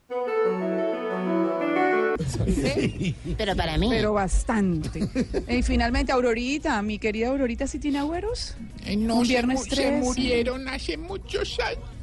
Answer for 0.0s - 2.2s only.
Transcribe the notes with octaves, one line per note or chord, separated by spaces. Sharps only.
B3
A4
F#3
E4
A4
B3
F#3
E4
E3
D4
F#4
A3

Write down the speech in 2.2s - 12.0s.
¿Sí? Pero para mí. Pero bastante. y finalmente, Aurorita, mi querida Aurorita, ¿sí tiene agüeros? Eh, no, Un se viernes se, 13. murieron hace muchos años.